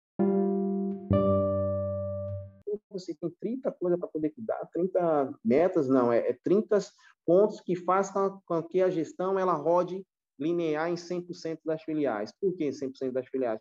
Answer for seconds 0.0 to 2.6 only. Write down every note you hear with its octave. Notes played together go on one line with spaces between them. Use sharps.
G3 F4
G2 D5